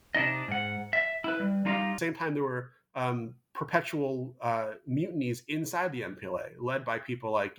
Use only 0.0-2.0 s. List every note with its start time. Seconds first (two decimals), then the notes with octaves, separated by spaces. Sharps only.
0.15 C3 D4 D#4 D#5
0.48 G#2 F#5
0.93 E5
1.24 E4 B4
1.40 G3
1.65 G3 D#4 F4 G4 D#5 F5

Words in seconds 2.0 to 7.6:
same time, there were um, perpetual uh, mutinies inside the MPLA, led by people like,